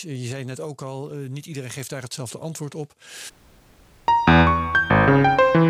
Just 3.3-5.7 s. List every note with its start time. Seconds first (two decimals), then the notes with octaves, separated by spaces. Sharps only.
4.08 A#5
4.27 E2
4.47 C#6
4.75 G6
4.90 G#1
5.07 C#3
5.24 G5
5.38 C5
5.55 E3